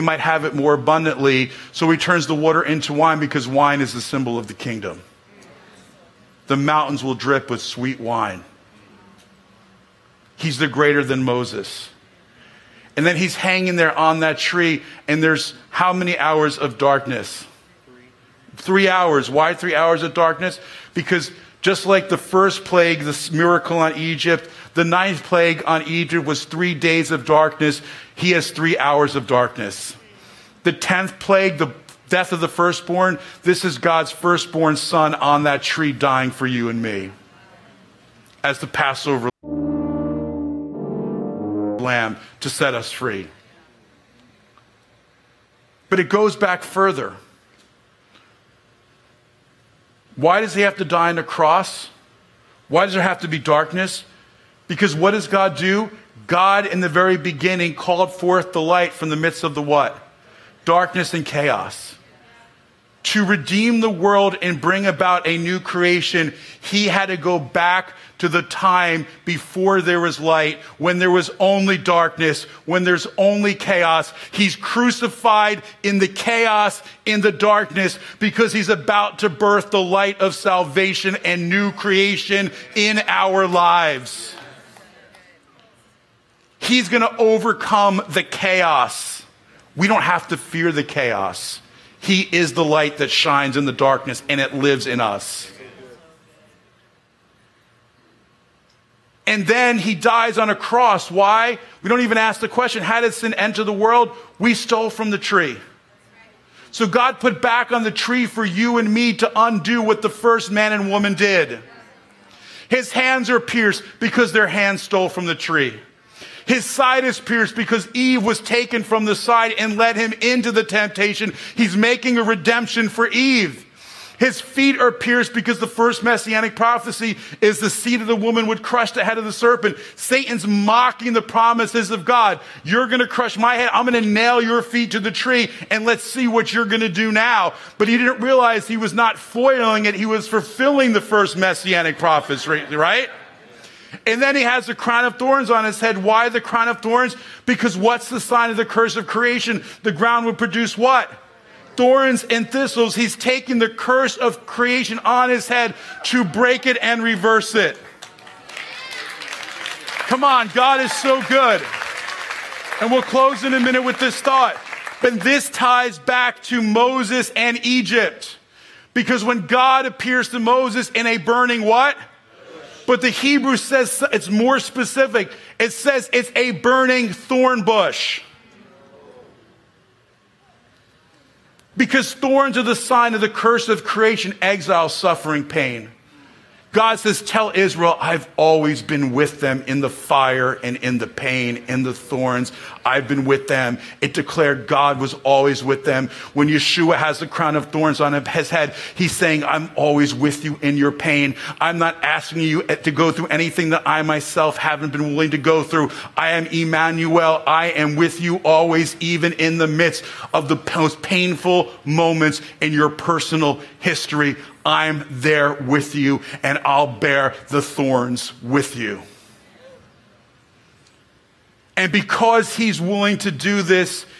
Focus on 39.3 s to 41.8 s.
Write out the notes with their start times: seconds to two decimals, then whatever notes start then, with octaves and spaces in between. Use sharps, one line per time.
39.45 D#2 D4
40.72 D3 E3 F#3 G3 A3 A#3
41.36 G#2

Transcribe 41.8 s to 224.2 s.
lamb to set us free. But it goes back further. Why does he have to die on the cross? Why does there have to be darkness? Because what does God do? God, in the very beginning, called forth the light from the midst of the what? Darkness and chaos. To redeem the world and bring about a new creation, he had to go back to the time before there was light, when there was only darkness, when there's only chaos. He's crucified in the chaos, in the darkness, because he's about to birth the light of salvation and new creation in our lives. He's going to overcome the chaos. We don't have to fear the chaos. He is the light that shines in the darkness and it lives in us. And then he dies on a cross. Why? We don't even ask the question how did sin enter the world? We stole from the tree. So God put back on the tree for you and me to undo what the first man and woman did. His hands are pierced because their hands stole from the tree. His side is pierced because Eve was taken from the side and led him into the temptation. He's making a redemption for Eve. His feet are pierced because the first messianic prophecy is the seed of the woman would crush the head of the serpent. Satan's mocking the promises of God. You're going to crush my head. I'm going to nail your feet to the tree and let's see what you're going to do now. But he didn't realize he was not foiling it. He was fulfilling the first messianic prophecy, right? And then he has the crown of thorns on his head. Why the crown of thorns? Because what's the sign of the curse of creation? The ground would produce what? Thorns and thistles. He's taking the curse of creation on his head to break it and reverse it. Come on, God is so good. And we'll close in a minute with this thought. But this ties back to Moses and Egypt. Because when God appears to Moses in a burning what? But the Hebrew says it's more specific. It says it's a burning thorn bush. Because thorns are the sign of the curse of creation, exile, suffering, pain. God says, Tell Israel, I've always been with them in the fire and in the pain, in the thorns. I've been with them. It declared God was always with them. When Yeshua has the crown of thorns on his head, he's saying, I'm always with you in your pain. I'm not asking you to go through anything that I myself haven't been willing to go through. I am Emmanuel. I am with you always, even in the midst of the most painful moments in your personal history. I'm there with you and I'll bear the thorns with you. And because he's willing to do this,